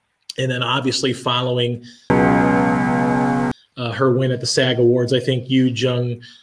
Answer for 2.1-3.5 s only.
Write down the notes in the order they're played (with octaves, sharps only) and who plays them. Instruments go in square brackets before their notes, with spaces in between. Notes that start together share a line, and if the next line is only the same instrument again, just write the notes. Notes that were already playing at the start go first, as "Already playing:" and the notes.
Already playing: [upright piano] C#2 B2 F#3 C#4 G#4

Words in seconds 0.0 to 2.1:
And then obviously following